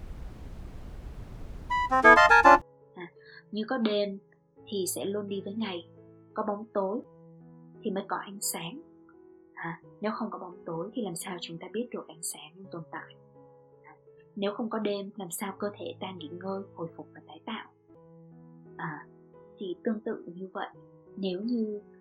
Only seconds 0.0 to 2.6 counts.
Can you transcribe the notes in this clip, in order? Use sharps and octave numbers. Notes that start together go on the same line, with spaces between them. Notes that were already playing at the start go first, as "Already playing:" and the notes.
B5
C4
B3 E4 A4
D#5 F5 A5 C6
A#4 G#5 A5
C#4 D4 F4 A5